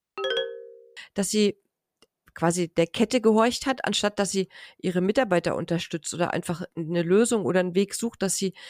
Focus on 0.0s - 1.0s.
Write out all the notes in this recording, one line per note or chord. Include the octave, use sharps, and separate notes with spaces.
G4
C5
A#4
C5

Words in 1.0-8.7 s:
dass sie quasi der Kette gehorcht hat, anstatt dass sie ihre Mitarbeiter unterstützt oder einfach eine Lösung oder einen Weg sucht, dass sie